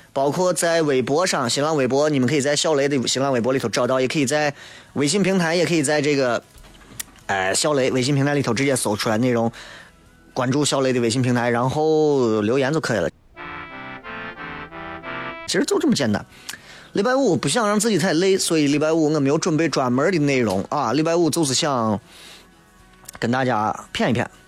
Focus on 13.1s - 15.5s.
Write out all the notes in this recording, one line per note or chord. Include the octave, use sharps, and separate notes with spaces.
E2 D3 F3 E4
C3 G3 D4
A#2 F3 A3 C4 F4
E2 D3 A3 C4 G4
E2 E3 G3
C3 F3 A#3 D4 E4